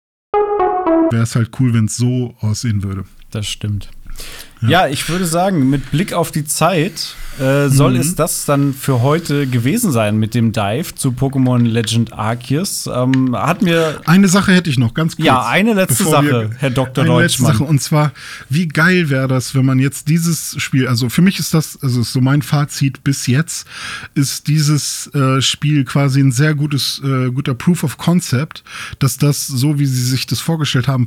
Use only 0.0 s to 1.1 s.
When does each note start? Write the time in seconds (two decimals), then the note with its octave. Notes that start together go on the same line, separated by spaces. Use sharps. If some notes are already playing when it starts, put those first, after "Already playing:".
0.34 G#4
0.59 F#4
0.86 E4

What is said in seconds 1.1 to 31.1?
wäre es halt cool, wenn es so aussehen würde. Das stimmt. Ja. ich würde sagen, mit Blick auf die Zeit äh, soll mhm. es das dann für heute gewesen sein mit dem Dive zu Pokémon Legend Arceus. Ähm, hat mir eine Sache hätte ich noch ganz kurz. Ja, eine letzte Sache, Herr Dr. Eine letzte Sache und zwar, wie geil wäre das, wenn man jetzt dieses Spiel, also für mich ist das, also ist so mein Fazit bis jetzt, ist dieses äh, Spiel quasi ein sehr gutes, äh, guter Proof of Concept, dass das so wie sie sich das vorgestellt haben